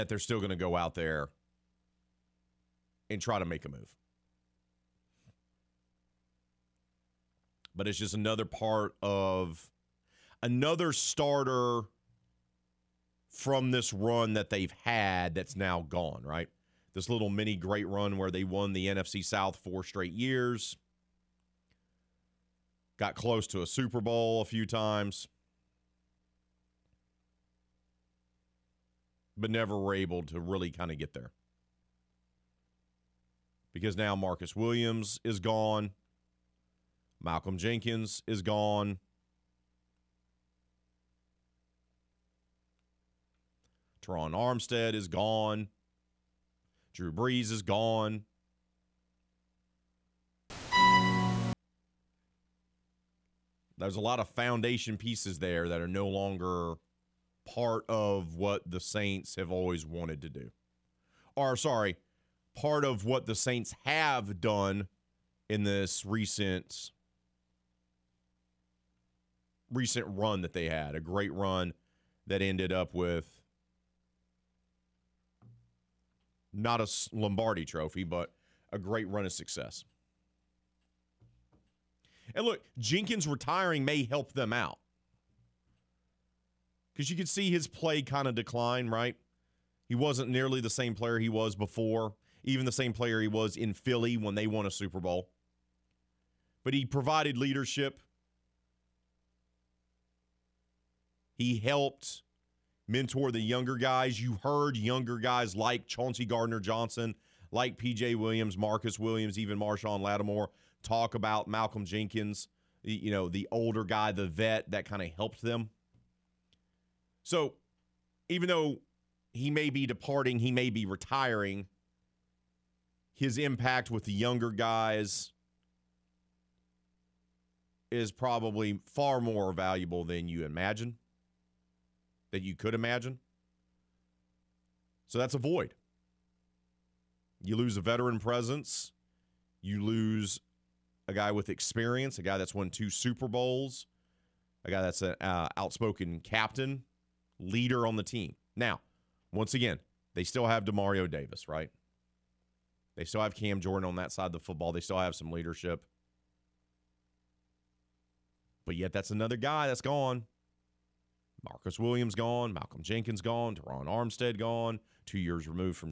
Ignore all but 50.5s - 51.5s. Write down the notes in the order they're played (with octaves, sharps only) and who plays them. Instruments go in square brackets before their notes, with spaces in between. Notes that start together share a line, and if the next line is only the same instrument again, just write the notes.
[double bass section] A#2 F#3 A#3 C#4 [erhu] B5